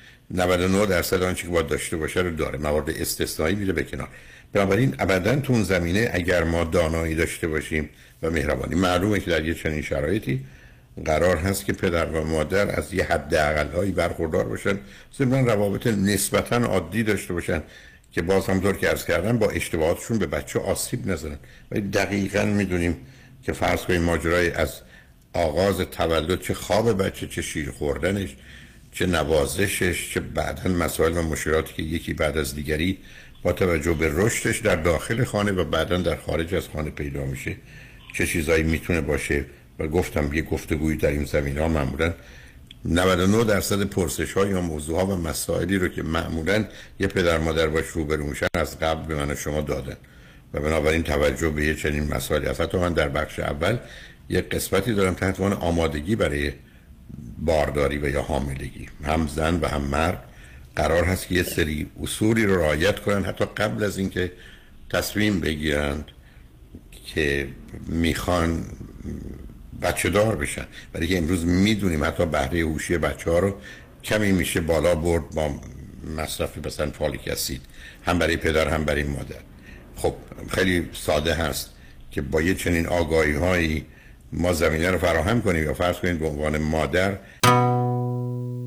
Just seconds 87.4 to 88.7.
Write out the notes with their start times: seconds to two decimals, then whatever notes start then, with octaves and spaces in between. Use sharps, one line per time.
87.43 B2 B3